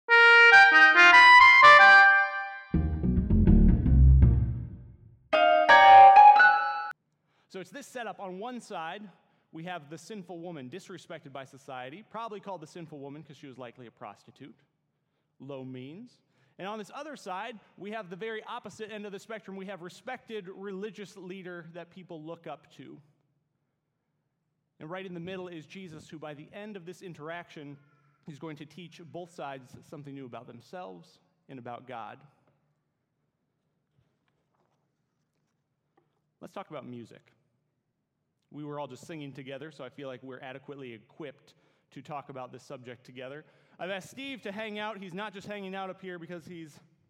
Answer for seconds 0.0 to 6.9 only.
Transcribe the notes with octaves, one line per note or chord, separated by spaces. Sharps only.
A#4
G5
D#4
F4
B5
C6
D5
G5
D#2
B1
G#3
F1
D1
A#1
C2
A#2
D#4 F5
C#5 D5 G5 A#5
G#5
E6 F#6